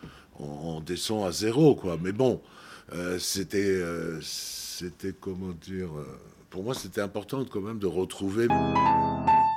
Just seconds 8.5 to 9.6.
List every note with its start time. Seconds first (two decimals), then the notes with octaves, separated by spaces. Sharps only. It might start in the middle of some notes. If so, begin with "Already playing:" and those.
Already playing: E2 C3 E3 G#3 G#5
8.75 B5
8.85 A5
9.27 A5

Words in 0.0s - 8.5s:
on, descend à zéro, quoi. Mais bon, euh, c'était, c'était comment dire. pour moi, c'était important quand même de retrouver